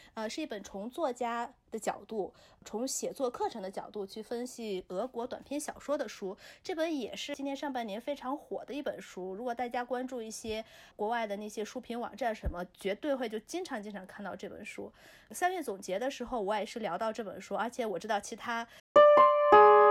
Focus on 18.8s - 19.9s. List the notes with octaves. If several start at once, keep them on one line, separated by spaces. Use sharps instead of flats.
D5
C6
G#4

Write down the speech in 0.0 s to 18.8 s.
呃，是一本从作家的角度，从写作课程的角度去分析俄国短篇小说的书。这本也是今年上半年非常火的一本书。如果大家关注一些国外的那些书评网站什么，绝对会就经常经常看到这本书。三月总结的时候，我也是聊到这本书，而且我知道其他